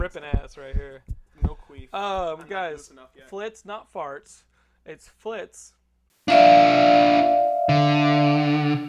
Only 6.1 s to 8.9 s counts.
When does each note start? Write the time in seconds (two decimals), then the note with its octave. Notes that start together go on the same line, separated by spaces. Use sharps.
6.28 D4 F4 D5 E5 F5
7.69 D3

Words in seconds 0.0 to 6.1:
ripping ass right here. No queef. Um, not guys, loose enough yet. Flitz, not farts. It's flits.